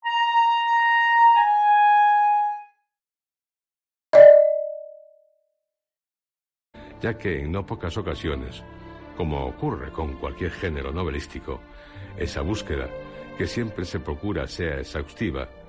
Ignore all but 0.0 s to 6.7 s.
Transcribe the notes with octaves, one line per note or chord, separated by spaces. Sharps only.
A#5
G#5
D5 D#5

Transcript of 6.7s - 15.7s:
ya que en no pocas ocasiones, como ocurre con cualquier género novelístico, esa búsqueda, que siempre se procura sea exhaustiva,